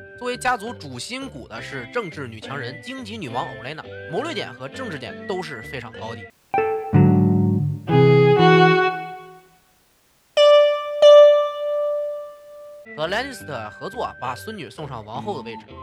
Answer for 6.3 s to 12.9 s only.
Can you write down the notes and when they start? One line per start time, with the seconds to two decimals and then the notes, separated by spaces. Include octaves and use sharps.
6.54 A4 G5
6.93 G#2 D3 F#3
7.89 C3 E3 G#4
8.39 E3 F#4
10.37 D5
11.02 D5